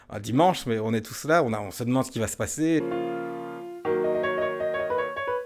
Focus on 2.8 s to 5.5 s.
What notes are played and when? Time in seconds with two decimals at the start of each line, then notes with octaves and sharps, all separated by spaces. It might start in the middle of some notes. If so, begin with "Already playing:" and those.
Already playing: C#3 F3 A#3
2.91 F4
3.85 D#3 F#3 A#3
4.04 D#5
4.15 D#5
4.23 C#5
4.38 D#5
4.42 C#5
4.60 D#5
4.74 C#5
4.79 D#5
4.90 B4
4.98 C#5
5.16 C#5
5.27 B4